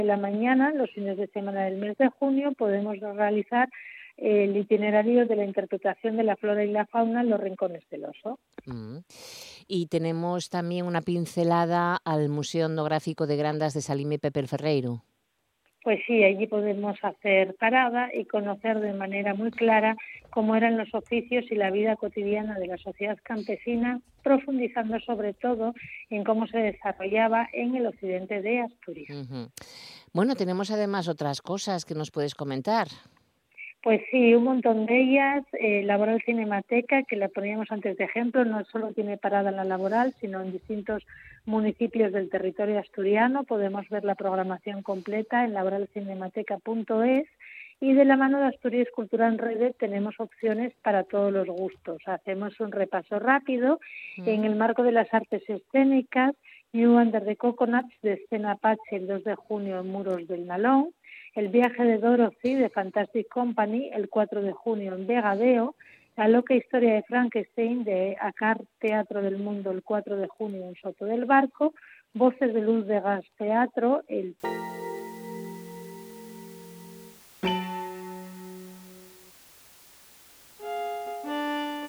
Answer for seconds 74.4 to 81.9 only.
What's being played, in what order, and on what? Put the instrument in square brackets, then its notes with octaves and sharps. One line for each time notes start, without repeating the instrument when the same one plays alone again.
[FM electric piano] F3 A3 G4 A#4 A#5 B6
[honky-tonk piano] F#3 A5 D7 F#7
[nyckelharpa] G#4 F5
D4 D5